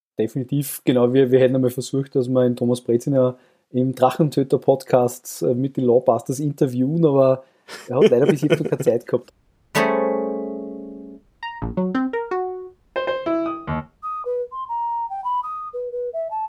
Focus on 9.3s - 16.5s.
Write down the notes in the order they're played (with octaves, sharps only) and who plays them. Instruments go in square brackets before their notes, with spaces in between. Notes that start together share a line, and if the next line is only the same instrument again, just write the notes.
[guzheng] G3 A3 C#4 G#4 C5
[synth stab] A#5
A#1
F#3
C4
A#4
F#4
[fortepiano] C5
C5
E4
D#6
D#2
[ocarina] D#6
B4
C6
A#5
G5
B5
D#6
B4
B4
E5
A5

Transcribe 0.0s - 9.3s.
Definitiv, genau. Wir, wir hätten einmal versucht, dass wir in Thomas Breziner im Drachentöter-Podcast äh, mit den Lawbusters interviewen, aber er hat leider bis jetzt noch keine Zeit gehabt.